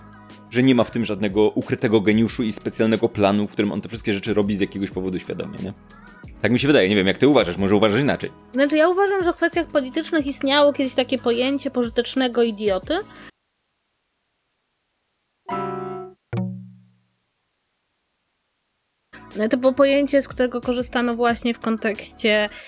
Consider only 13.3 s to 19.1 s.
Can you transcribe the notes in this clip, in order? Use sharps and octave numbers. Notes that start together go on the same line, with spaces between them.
C#2 G3 F#4 F5 B5 E6
A#2 F#3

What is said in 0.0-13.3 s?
że nie ma w tym żadnego ukrytego geniuszu i specjalnego planu, w którym on te wszystkie rzeczy robi z jakiegoś powodu świadomie, nie? Tak mi się wydaje, nie wiem, jak ty uważasz, może uważasz inaczej. Znaczy, ja uważam, że w kwestiach politycznych istniało kiedyś takie pojęcie pożytecznego idioty.